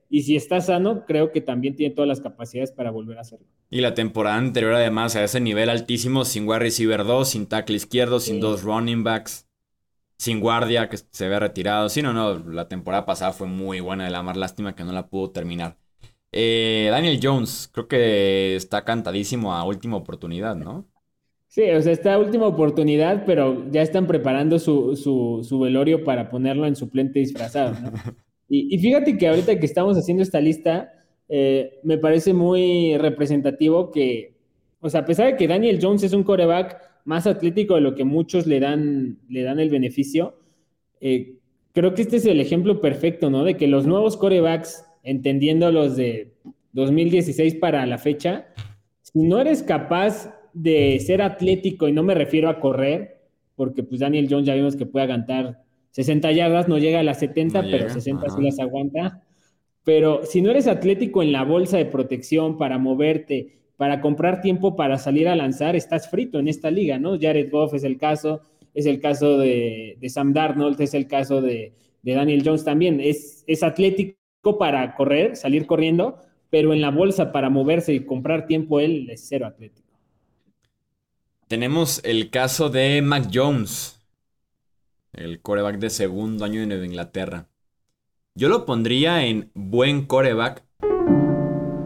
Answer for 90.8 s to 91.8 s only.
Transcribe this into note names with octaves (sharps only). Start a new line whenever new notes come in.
G#4
F#4
F4
D2 C#3 F3 D4
D4